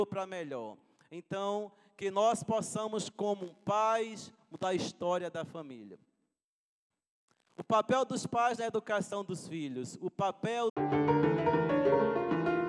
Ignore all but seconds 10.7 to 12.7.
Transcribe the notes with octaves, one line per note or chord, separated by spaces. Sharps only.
D3 G4
D3 A4
D3 A#4
E3 A4
E4
A#4
E3
D4 C#5
C#3
A#4
A3
F4
E3
F4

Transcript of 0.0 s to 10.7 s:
para melhor. Então, que nós possamos, como pais, mudar a história da família. O papel dos pais na educação dos filhos, o papel